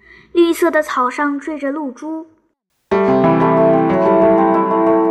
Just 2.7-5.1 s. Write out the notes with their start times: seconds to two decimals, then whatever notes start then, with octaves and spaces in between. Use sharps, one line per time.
2.91 G3 A3
3.08 C3 C4
3.24 E3 E4
3.40 G3 A3
3.57 A3
3.73 C4
3.89 F#3 E4
4.05 G3 A3
4.22 G3 A3
4.38 C4
4.54 E4
4.71 A3
4.86 A3